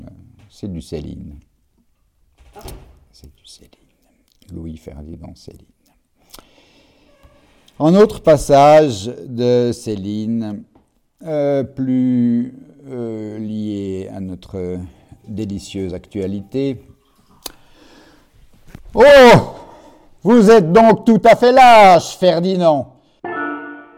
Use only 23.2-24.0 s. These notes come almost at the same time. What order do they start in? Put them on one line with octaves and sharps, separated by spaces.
F4 A4 E5 D4 A#4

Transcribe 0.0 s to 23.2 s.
C'est du Céline. C'est du Céline. Louis-Ferdinand Céline. Un autre passage de Céline, euh, plus euh, lié à notre délicieuse actualité. Oh Vous êtes donc tout à fait lâche, Ferdinand.